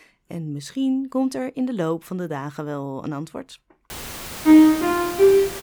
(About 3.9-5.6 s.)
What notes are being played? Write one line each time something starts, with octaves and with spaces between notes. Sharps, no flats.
D#4
F4
G4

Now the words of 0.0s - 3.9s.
En misschien komt er in de loop van de dagen wel een antwoord.